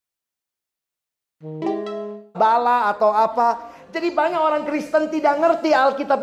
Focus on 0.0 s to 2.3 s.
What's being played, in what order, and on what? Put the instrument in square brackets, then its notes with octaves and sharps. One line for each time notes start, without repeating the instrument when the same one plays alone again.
[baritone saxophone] D#3
[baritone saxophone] G#3 [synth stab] E4 G4
[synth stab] E5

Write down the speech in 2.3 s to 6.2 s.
bala atau apa. Jadi banyak orang Kristen tidak ngerti Alkitab